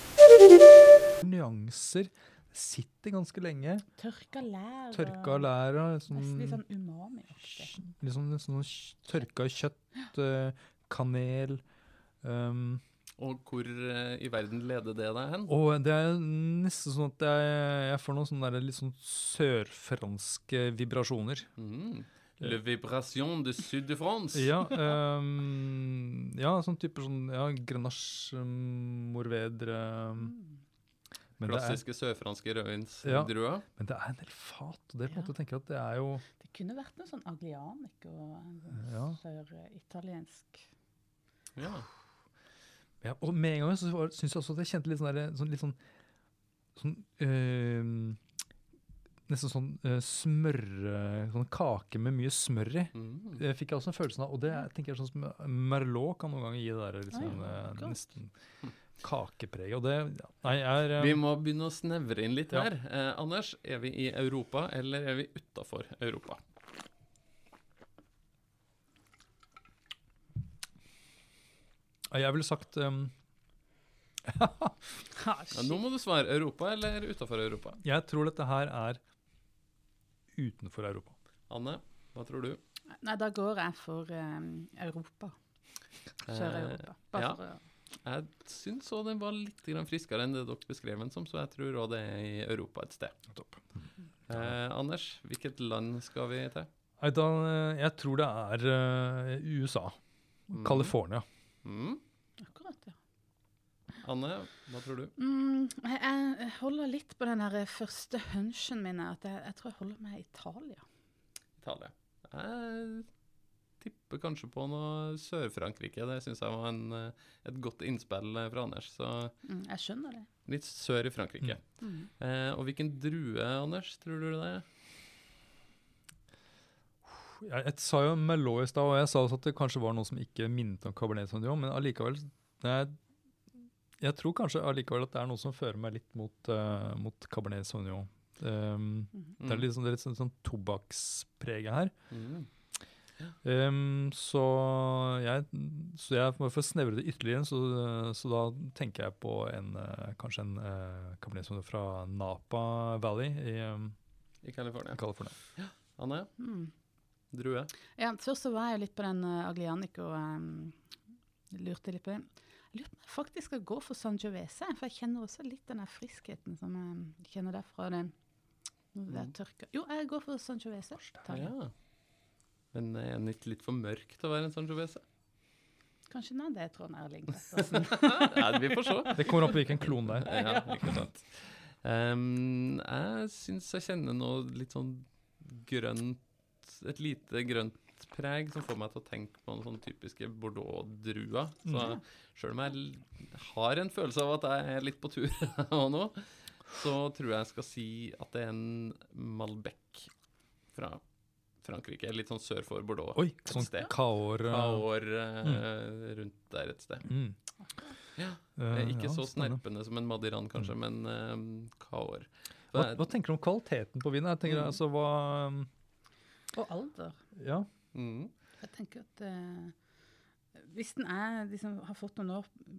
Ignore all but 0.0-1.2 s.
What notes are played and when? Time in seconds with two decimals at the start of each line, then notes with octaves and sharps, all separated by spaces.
0.19 D5
0.29 A#4
0.39 G4
0.49 F4
0.59 D5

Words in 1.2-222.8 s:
nyanser. Sitter ganske lenge. Tørka lær. Tørka lær og Nesten litt sånn, sånn umami-aktig. litt sånn, sånn tørka kjøtt, eh, kanel um, Og hvor eh, i verden leder det deg hen? Og det er nesten sånn at jeg, jeg får noen sånne der litt sånn sørfranske vibrasjoner. Mm. Le vibration de sud de France. Ja, um, ja sånn type sånn ja, grenache, um, morvedre um, Men det, er, Klassiske sørfranske rødvinsdruer. men det er en del fat, og det på en Ja. måte tenker jeg at det er jo Det kunne vært noe sånn aglianic og Ja. sør-italiensk Ja. ja, Og med en gang så syns jeg også at jeg kjente litt sånn, der, sånn, litt sånn, sånn øh, Nesten sånn uh, smør Sånn kake med mye smør i. Mm. Det fikk jeg også en følelse av. Og det er- tenker jeg sånn som Merlot kan noen ganger gi det der liksom, Ah, ja, akkurat. nesten kakepreget. Og det ja, Nei, er Vi må begynne å snevre inn litt Ja. her. Eh, Anders, er vi i Europa, eller er vi utafor Europa? Jeg ville sagt um, Ja, nå må du svare Europa eller utafor Europa. Jeg tror dette her er utenfor Europa. Anne, hva tror du? Nei, da går jeg for um, Europa. Sør-Europa. Bare ja. for å Jeg syns òg den var litt friskere enn det dere beskrev den som, så jeg tror òg det er i Europa et sted. Topp. Eh, Anders, hvilket land skal vi til? Nei, da, øh, jeg tror det er uh, USA. Mm. California. Mm. Akkurat, ja. Anne, hva tror du? Mm, jeg, jeg holder litt på den der første hunchen min. At jeg, jeg tror jeg holder meg i Italia. Italia. Jeg tipper kanskje på noe Sør-Frankrike. Det syns jeg var en, eh, et godt innspill eh, fra Anders. Så Mm, jeg skjønner det. litt sør i Frankrike. Mm. Eh, og hvilken drue, Anders, tror du det er? Jeg, jeg sa jo Merlot i stad, og jeg sa også at det kanskje var noe som ikke minnet om Cabernet Sauvignon, men allikevel jeg, jeg tror kanskje allikevel at det er noe som fører meg litt mot, uh, mot Cabernet Sauvignon. Um, Det er litt sånn, det er litt sånn, sånn tobakkspreget her. Mm. Um, så, jeg, så jeg må få snevre det ytterligere, så, så da tenker jeg på en, eh, kanskje en uh, Cabernet Sauvignon fra Napa Valley i um, I California. California. Anne, Mm. drue? Ja, først så var jeg litt på den uh, Aglianico. um, lurte litt på det. Jeg lurer på om jeg faktisk skal gå for Sangiovese, for jeg kjenner også litt den der friskheten som jeg kjenner derfra. Den, det er tørka. Jo, jeg går for Sangiovese. Ja. Men er den ikke litt for mørk til å være en Sangiovese? Kanskje det er Trond Erling ja, vi får se. Det kommer an på hvilken klon det er. Ja, ikke sant. Um, jeg syns jeg kjenner noe litt sånn grønt Et lite grønt preg som får meg til å tenke på noen sånne typiske Bordeaux-druer. Så Mm. sjøl om jeg har en følelse av at jeg er litt på tur og nå, så tror jeg jeg skal si at det er en Malbec fra Frankrike. Litt sånn sør for Bordeaux Oi, et sånn sted. kaor uh, Kaor eh, rundt der et sted. mm. Ja. Eh, Eh, ikke ja, så snerpende som en Madiran, kanskje, men uh, Kaor. Hva, hva tenker du om kvaliteten på vinen? Jeg tenker Mm. altså hva um, og alder. Ja. Mm. Jeg tenker at eh, hvis den er, liksom, har fått noen år